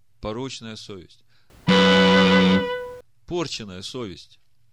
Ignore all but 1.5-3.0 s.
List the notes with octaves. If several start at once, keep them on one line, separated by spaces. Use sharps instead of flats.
F#2 B4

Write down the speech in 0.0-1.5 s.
порочная совесть,